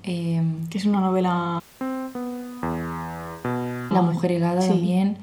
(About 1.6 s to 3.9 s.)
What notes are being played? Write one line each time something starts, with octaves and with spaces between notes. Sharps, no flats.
C4
B3
E2
B2